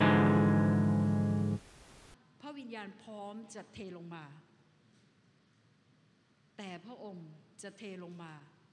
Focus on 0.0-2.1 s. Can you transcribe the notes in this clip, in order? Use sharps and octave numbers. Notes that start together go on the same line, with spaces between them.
G#2 D3 E3 F3 G#3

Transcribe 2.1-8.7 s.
พระวิญญาณพร้อมจะเทลงมาแต่พระองค์จะเทลงมา